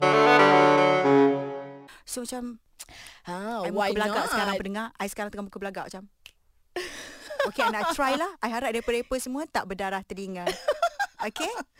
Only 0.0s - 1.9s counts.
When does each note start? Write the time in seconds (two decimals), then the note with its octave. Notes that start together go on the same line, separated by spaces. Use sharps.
0.02 D3 F#3
0.13 A3
0.26 B3
0.39 G3
0.52 F#3
0.77 F#3
1.04 C#3